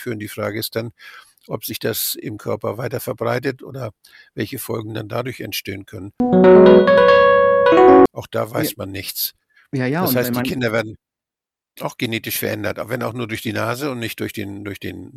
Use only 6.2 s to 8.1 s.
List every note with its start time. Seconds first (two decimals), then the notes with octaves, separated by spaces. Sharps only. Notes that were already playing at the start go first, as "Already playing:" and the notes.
Already playing: B3
6.33 F#3
6.44 F#3
6.55 G#3
6.66 B4
6.87 C#5
6.98 B4
7.08 C#5
7.66 B4
7.72 E4
7.77 F#4
7.88 C#4